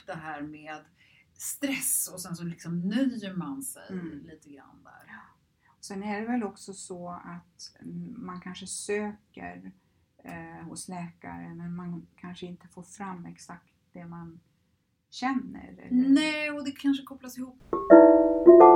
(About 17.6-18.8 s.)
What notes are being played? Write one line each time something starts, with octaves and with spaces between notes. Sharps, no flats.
G4
D#4 E4 B4 D5 E5
F4 F#4 E5
A4 C5 F#5 A5 D6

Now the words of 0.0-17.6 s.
det här med stress och sen så liksom nöjer man sig Mm. lite grann där. Sen är det väl också så att man kanske söker eh, hos läkare men man kanske inte får fram exakt det man känner. Eller? Nej, och det kanske kopplas ihop